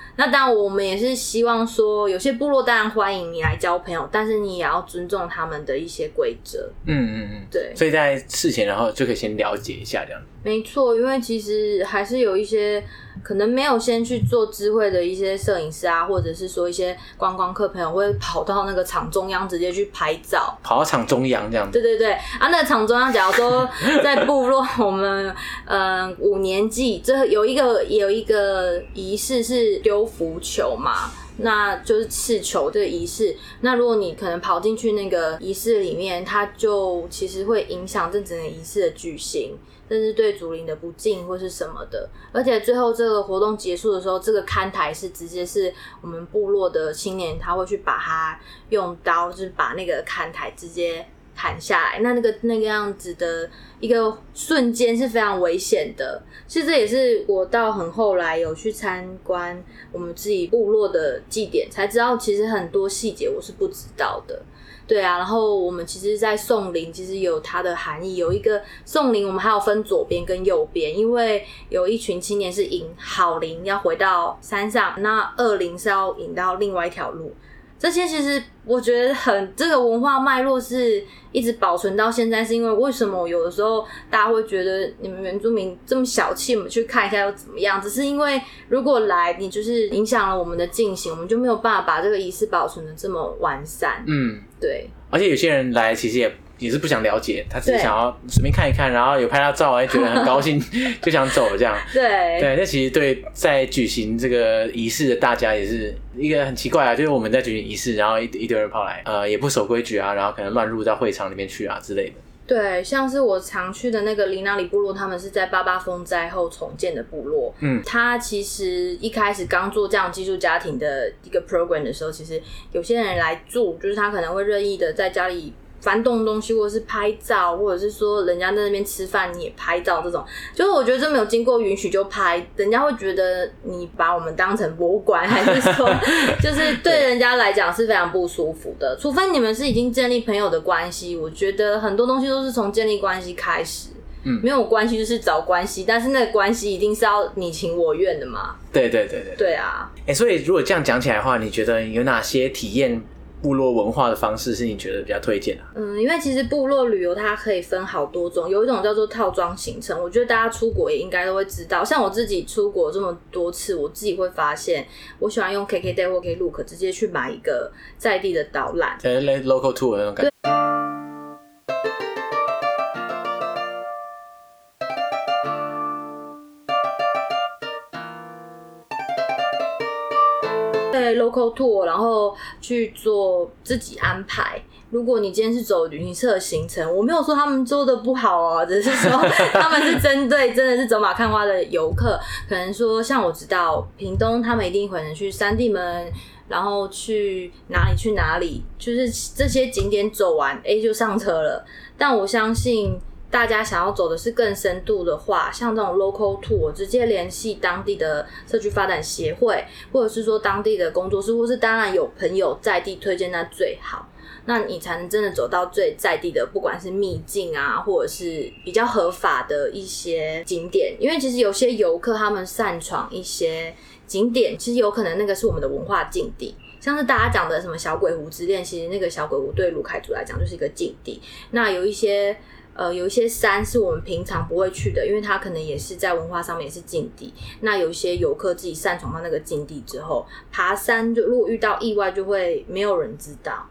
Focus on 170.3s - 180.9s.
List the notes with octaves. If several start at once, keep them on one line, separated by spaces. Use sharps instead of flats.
D3 A3 D4 F4 D5 F5
C5 E5
A4 C5
G4 A#4
A4 C5
A#4 D5
C5 E5
D5 F5
E5 G5
F3 A#3 F4
C5 E5
A#4 D5
C5 E5
D5 F5
C5 E5
G5
D5 F5
E5 G5
D5 F5
D3 A3 D4 F4
D5 F5
E5 G5
D5 F5
E5 G5
D5 F5
A#4 D5
E3 A#3 F4
A5
G5
F5
C5 E5
G5
D5 F5
F5
C5 E5
A#4 D5
A#4 D5
A2 E3 A3 E4 A4 C5
A4 C5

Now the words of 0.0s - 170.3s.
那当然，我们也是希望说，有些部落当然欢迎你来交朋友，但是你也要尊重他们的一些规则。嗯嗯嗯，对。所以在事前，然后就可以先了解一下这样。没错，因为其实还是有一些可能没有先去做智慧的一些摄影师啊，或者是说一些观光客朋友会跑到那个场中央直接去拍照，跑到场中央这样子。对对对，啊，那个场中央，假如说在部落，我们嗯、呃、五年祭，这有一个有一个仪式是丢浮球嘛，那就是刺球这个仪式。那如果你可能跑进去那个仪式里面，它就其实会影响这整个仪式的举行。甚至对祖灵的不敬或是什么的，而且最后这个活动结束的时候，这个看台是直接是我们部落的青年，他会去把它用刀，就是把那个看台直接砍下来。那那个那个样子的一个瞬间是非常危险的。其实这也是我到很后来有去参观我们自己部落的祭典，才知道其实很多细节我是不知道的。对啊，然后我们其实，在送灵其实有它的含义。有一个送灵，我们还有分左边跟右边，因为有一群青年是引好灵要回到山上，那恶灵是要引到另外一条路。这些其实我觉得很这个文化脉络是一直保存到现在，是因为为什么有的时候大家会觉得你们原住民这么小气，我们去看一下又怎么样？只是因为如果来你就是影响了我们的进行，我们就没有办法把这个仪式保存的这么完善。嗯，对。而且有些人来其实也。也是不想了解，他只是想要随便看一看，然后有拍到照，哎，觉得很高兴，就想走这样。对对，那其实对在举行这个仪式的大家也是一个很奇怪啊，就是我们在举行仪式，然后一一堆人跑来，呃，也不守规矩啊，然后可能乱入到会场里面去啊之类的。对，像是我常去的那个林纳里部落，他们是在八八风灾后重建的部落。嗯，他其实一开始刚做这样寄宿家庭的一个 program 的时候，其实 有些人来住，就是他可能会任意的在家里。翻动东西，或者是拍照，或者是说人家在那边吃饭你也拍照，这种就是我觉得这没有经过允许就拍，人家会觉得你把我们当成博物馆，还是说就是对人家来讲是非常不舒服的。除非你们是已经建立朋友的关系，我觉得很多东西都是从建立关系开始，嗯，没有关系就是找关系，但是那个关系一定是要你情我愿的嘛。对对对对，对啊。哎、欸，所以如果这样讲起来的话，你觉得有哪些体验？部落文化的方式是你觉得比较推荐的？嗯，因为其实部落旅游它可以分好多种，有一种叫做套装行程，我觉得大家出国也应该都会知道。像我自己出国这么多次，我自己会发现，我喜欢用 KKday 或 Klook 直接去买一个在地的导览，对，local tour 那种感觉。